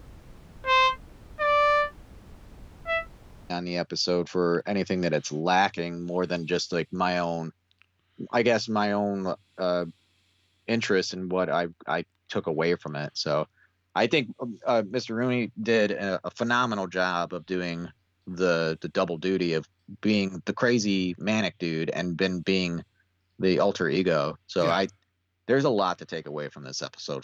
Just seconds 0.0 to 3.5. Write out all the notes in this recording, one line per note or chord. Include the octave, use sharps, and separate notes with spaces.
C5
D5
E5